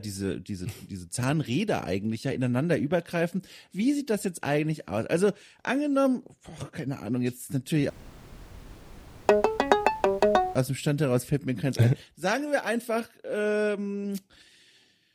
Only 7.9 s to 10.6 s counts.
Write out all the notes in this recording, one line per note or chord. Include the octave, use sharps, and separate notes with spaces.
G#3
A4
C#4
G#4
A5
G3
G#3
F#4